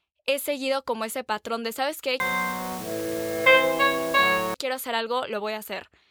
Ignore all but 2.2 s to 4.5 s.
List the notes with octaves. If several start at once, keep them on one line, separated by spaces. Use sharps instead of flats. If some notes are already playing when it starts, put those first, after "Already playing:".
Already playing: B2 F#3 C5
A2 E3
C3 E3 C5
C#5
A2 F#3 C#5